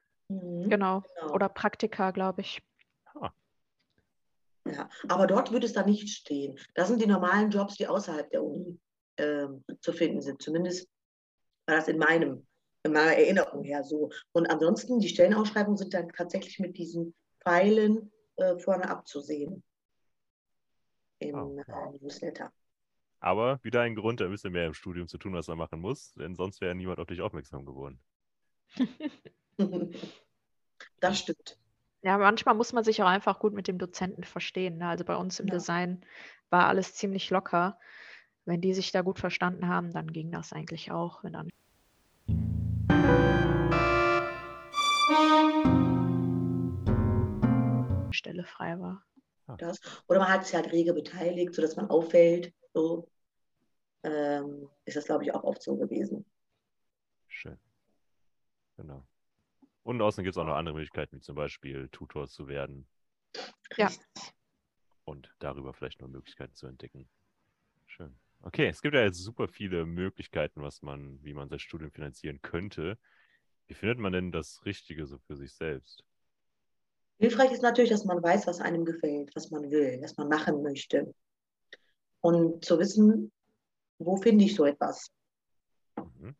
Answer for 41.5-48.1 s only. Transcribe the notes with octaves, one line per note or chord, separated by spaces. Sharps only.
E2 A2
D3 E3 F3 D4 G5
B1 A#2 G3 C#4 B4
F4 D5 E5
D6
D#4
F#2 B2 F3 C4
F1 G#2 B2 A3
B2 A3 A#3 C4
F#2